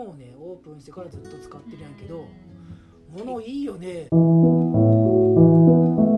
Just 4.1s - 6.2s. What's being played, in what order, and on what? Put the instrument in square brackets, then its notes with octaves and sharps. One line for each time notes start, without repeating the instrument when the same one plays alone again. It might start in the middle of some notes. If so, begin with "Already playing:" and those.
[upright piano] E3
B3
A2
F#4
E3
B3
A3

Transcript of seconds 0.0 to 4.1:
もうねオープンしてからずっと使ってるんやけど物いいよね。